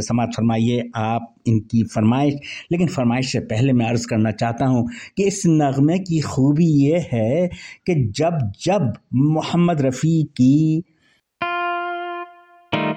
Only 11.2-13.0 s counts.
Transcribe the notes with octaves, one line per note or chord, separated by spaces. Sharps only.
F4
D#3 G3 A3 D#4 F4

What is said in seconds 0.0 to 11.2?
समाज फरमाइए। आप इनकी फरमाइश, लेकिन फरमाइश से पहले मैं अर्ज़ करना चाहता हूँ कि इस नगमे की खूबी ये है कि जब जब मोहम्मद रफ़ी की